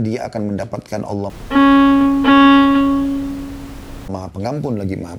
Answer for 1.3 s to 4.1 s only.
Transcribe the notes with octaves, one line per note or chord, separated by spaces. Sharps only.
C#4
C#4